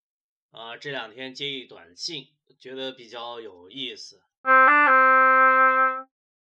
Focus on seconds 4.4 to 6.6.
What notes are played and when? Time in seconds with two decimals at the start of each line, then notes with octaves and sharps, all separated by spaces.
4.47 C4
4.68 D4
4.87 C4